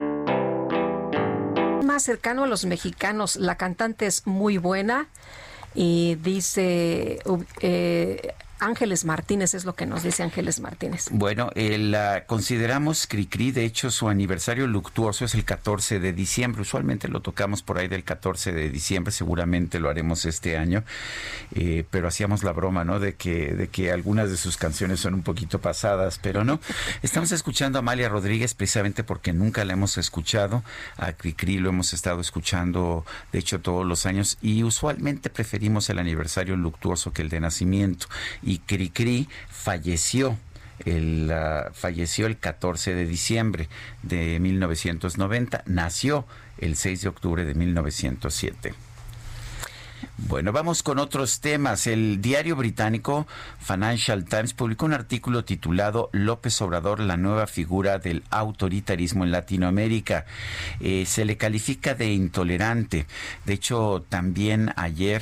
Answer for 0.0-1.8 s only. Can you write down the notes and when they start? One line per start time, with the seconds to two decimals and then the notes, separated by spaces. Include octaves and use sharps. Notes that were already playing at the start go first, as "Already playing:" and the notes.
Already playing: D2 D3
0.27 C2 C3 E3 G3
0.70 E2 E3 G3
1.13 A1 G2 D3
1.56 E2 E3 G3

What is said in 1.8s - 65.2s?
más cercano a los mexicanos. La cantante es muy buena y dice eh, Ángeles Martínez es lo que nos dice Ángeles Martínez. Bueno, el, consideramos Cricri, de hecho su aniversario luctuoso es el 14 de diciembre, usualmente lo tocamos por ahí del 14 de diciembre, seguramente lo haremos este año, eh, pero hacíamos la broma, ¿no? De que, de que algunas de sus canciones son un poquito pasadas, pero no. Estamos escuchando a Amalia Rodríguez precisamente porque nunca la hemos escuchado, a Cricri lo hemos estado escuchando, de hecho, todos los años y usualmente preferimos el aniversario luctuoso que el de nacimiento Cricri falleció el, ah, falleció el 14 de diciembre de 1990, nació el 6 de octubre de 1907. Bueno, vamos con otros temas. El diario británico Financial Times publicó un artículo titulado López Obrador, la nueva figura del autoritarismo en Latinoamérica. Eh, se le califica de intolerante. De hecho, también ayer